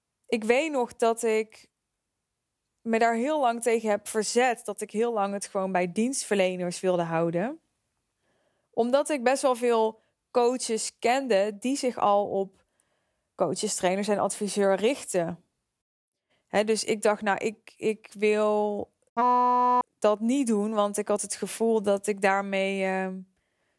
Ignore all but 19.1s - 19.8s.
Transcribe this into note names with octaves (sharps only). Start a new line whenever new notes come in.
A#3
B3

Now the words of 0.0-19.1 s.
ik weet nog dat ik me daar heel lang tegen heb verzet. Dat ik heel lang het gewoon bij dienstverleners wilde houden. Omdat ik best wel veel coaches kende die zich al op coaches, trainers en adviseur richten. dus ik dacht, nou, ik, ik wil